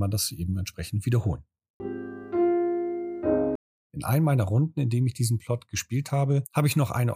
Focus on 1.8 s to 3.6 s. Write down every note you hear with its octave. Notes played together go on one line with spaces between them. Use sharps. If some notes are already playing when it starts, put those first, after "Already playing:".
Already playing: G#2 F3 C4 G4
F4
C#2 C#3 G#3 C4 D#4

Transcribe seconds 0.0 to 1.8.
man das eben entsprechend wiederholen.